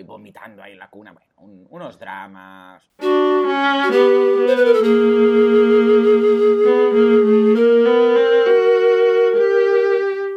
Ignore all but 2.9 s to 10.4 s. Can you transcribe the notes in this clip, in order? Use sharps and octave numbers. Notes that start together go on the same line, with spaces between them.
D4 F#4
C#4
F#4
B3 G4
B3
C5
B4
A#4
A4
A#3 G#4
B3
A#3
A3
A#3 A#4
B3
C4
F#4
G4